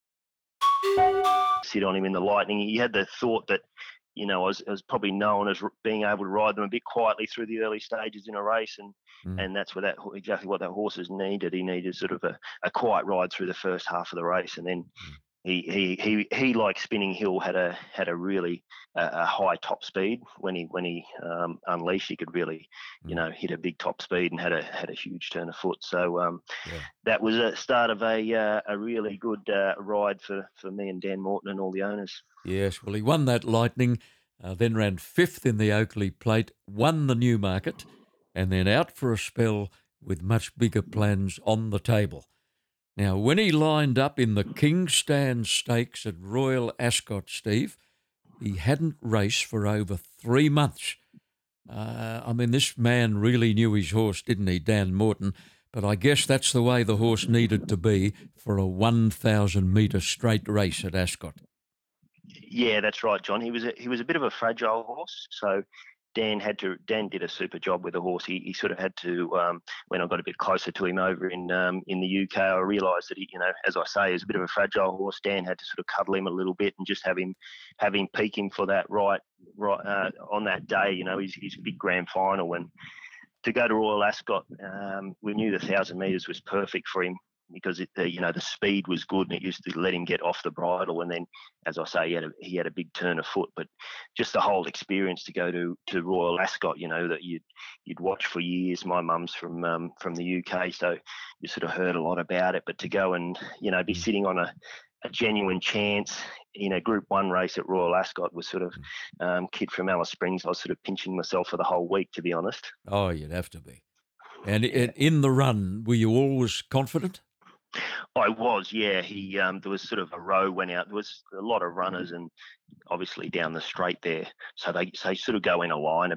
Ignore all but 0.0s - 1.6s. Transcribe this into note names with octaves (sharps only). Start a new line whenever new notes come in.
C#6
G4
F#5
D6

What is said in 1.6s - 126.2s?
sit on him in the Lightning. He had the thought that, you know, I was, I was probably known as being able to ride them a bit quietly through the early stages in a race, and mm. and that's what that exactly what that horse has needed. He needed sort of a, a quiet ride through the first half of the race, and then mm he he he he like Spinning Hill had a had a really uh, a high top speed when he when he um, unleashed he could really you mm. know hit a big top speed and had a had a huge turn of foot so um, yeah. that was a start of a uh, a really good uh, ride for for me and Dan Morton and all the owners yes well he won that lightning uh, then ran fifth in the Oakley Plate won the Newmarket and then out for a spell with much bigger plans on the table now, when he lined up in the Stand Stakes at Royal Ascot, Steve, he hadn't raced for over three months. Uh, I mean, this man really knew his horse, didn't he, Dan Morton? But I guess that's the way the horse needed to be for a 1,000 metre straight race at Ascot. Yeah, that's right, John. He was a, he was a bit of a fragile horse, so Dan had to Dan did a super job with the horse. He, he sort of had to um, when I got a bit closer to him over in um, in the UK, I realised that he, you know, as I say, is a bit of a fragile horse. Dan had to sort of cuddle him a little bit and just have him have him peak him for that right right uh, on that day. You know, his his big grand final and to go to Royal Ascot, um, we knew the thousand metres was perfect for him because it, uh, you know the speed was good and it used to let him get off the bridle. And then, as I say, he had a, he had a big turn of foot. But just the whole experience to go to to Royal Ascot, you know, that you'd you'd watch for years. My mum's from um, from the UK, so you sort of heard a lot about it. But to go and you know be mm. sitting on a a genuine chance in a Group One race at Royal Ascot was sort of mm. um, kid from Alice Springs. I was sort of pinching myself for the whole week, to be honest. Oh, you'd have to be. And in the run, were you always confident? I was, yeah. He um, there was sort of a row went out. There was a lot of runners, and obviously down the straight there, so they they sort of go in a line a